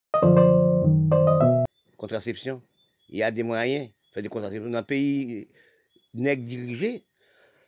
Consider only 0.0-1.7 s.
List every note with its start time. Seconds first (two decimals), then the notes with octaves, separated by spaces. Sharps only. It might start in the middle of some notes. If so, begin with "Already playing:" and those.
0.14 D#5
0.22 F#2 D3 F3 C5 D5
0.37 C5 D5
0.82 F#2 D#3
1.12 C5 D5
1.27 D#5
1.41 B2 E5